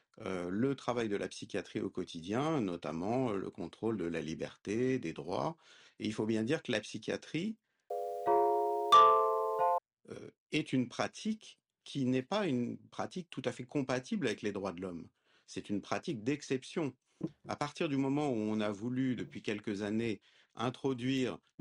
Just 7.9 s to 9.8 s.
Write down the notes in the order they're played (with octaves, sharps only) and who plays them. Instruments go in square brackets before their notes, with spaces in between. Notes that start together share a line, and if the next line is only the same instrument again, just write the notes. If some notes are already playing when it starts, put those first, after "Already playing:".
Already playing: [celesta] G#4 B4 D5 F5
F4 G#4 C#5 F5 A#5
[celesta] A4 C5 E5 A5 C6 [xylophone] D6
[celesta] C5 F5 A5 C6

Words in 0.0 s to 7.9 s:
le travail de la psychiatrie au quotidien, notamment euh, le contrôle de la liberté, des droits. Et il faut bien dire que la psychiatrie